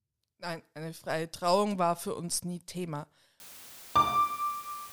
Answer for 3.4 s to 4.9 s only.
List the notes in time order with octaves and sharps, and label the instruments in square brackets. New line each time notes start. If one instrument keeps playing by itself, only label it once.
[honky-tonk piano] D6